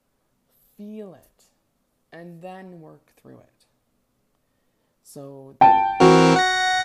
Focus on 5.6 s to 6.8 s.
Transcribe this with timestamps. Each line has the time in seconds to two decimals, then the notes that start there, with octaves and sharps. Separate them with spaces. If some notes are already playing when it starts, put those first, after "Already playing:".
5.61 G5 A5
6.00 E3 C4 F#4 A#4
6.36 F#5 A#6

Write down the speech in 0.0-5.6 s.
feel it, and then work through it. So,